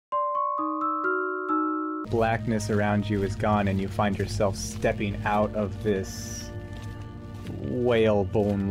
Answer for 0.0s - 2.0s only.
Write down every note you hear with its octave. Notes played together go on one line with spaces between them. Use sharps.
D5 C6
C#6
D#4 D#6
E6
F#4 F6
D#4 E6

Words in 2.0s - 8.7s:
blackness around you is gone, and you find yourself stepping out of this whalebone